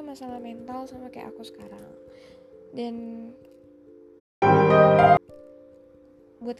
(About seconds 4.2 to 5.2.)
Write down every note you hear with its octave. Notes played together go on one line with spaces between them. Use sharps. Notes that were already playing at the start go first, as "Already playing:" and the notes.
G#2 D#3 G3 C4 G5
D#5
F5